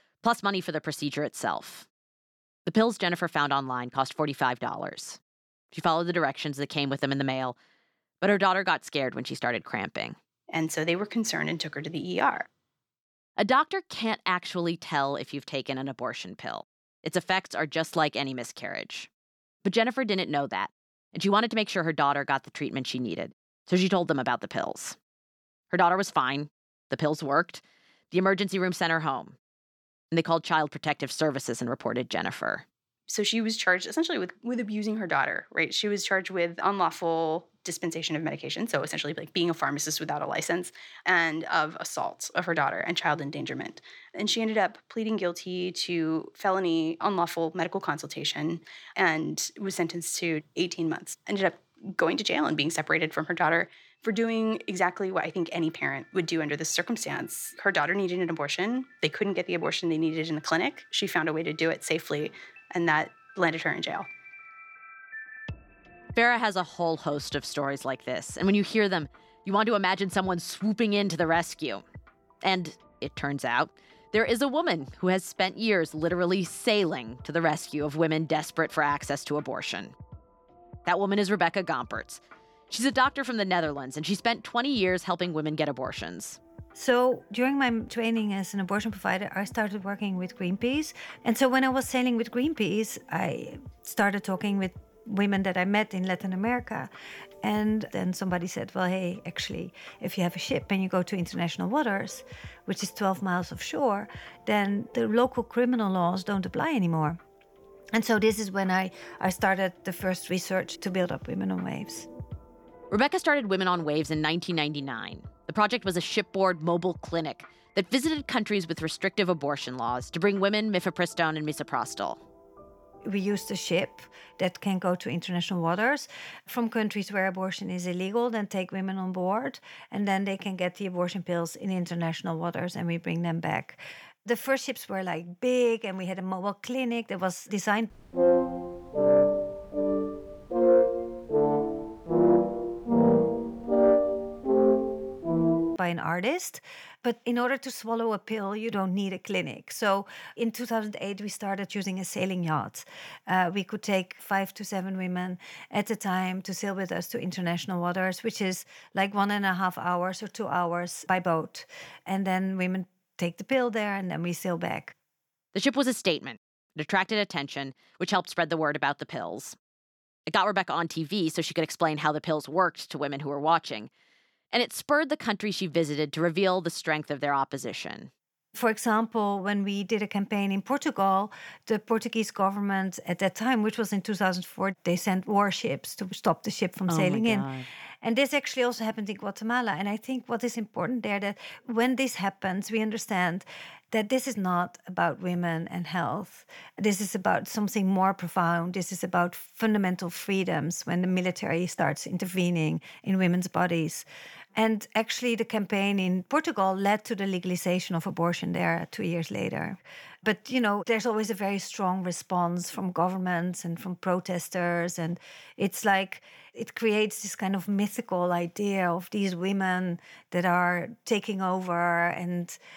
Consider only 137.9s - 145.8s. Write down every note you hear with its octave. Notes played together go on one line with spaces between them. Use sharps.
F3 C4 F4 C5
C3 G3 D4 A4 D5
G3 D4 A4 D5
A#3 F4 C5
D3 A3 E4 A4
E3 G3 A#3 F4
A2 E3 G3 A#3
A#3 D4 G4 D5
A3 C4 G4
E3 A#3 E4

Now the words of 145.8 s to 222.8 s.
by an artist. But in order to swallow a pill, you don't need a clinic. So in 2008, we started using a sailing yacht. Uh, we could take five to seven women at a time to sail with us to international waters, which is like one and a half hours or two hours by boat. And then women take the pill there, and then we sail back. The ship was a statement. It attracted attention, which helped spread the word about the pills. It got Rebecca on TV so she could explain how the pills worked to women who were watching. And it spurred the countries she visited to reveal the strength of their opposition. For example, when we did a campaign in Portugal, the Portuguese government at that time, which was in 2004, they sent warships to stop the ship from Oh sailing in. And this actually also happened in Guatemala. And I think what is important there that when this happens, we understand that this is not about women and health. This is about something more profound. This is about fundamental freedoms when the military starts intervening in women's bodies. And actually, the campaign in Portugal led to the legalization of abortion there two years later. But, you know, there's always a very strong response from governments and from protesters. And it's like it creates this kind of mythical idea of these women that are taking over and